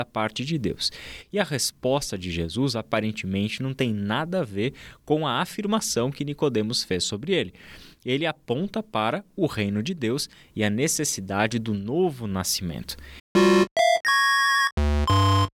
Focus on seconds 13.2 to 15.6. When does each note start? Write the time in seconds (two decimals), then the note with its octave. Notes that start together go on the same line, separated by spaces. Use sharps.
13.35 G3 F4 F#4
13.77 E5 F5
14.05 C#6 G#6 A#6
14.77 D2
15.07 G2 C6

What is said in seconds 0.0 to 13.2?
parte de Deus. E a resposta de Jesus aparentemente não tem nada a ver com a afirmação que Nicodemos fez sobre ele ele aponta para o reino de Deus e a necessidade do novo nascimento.